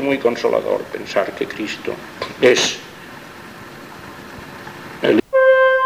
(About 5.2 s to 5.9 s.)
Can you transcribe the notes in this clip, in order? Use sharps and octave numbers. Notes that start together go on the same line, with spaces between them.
C5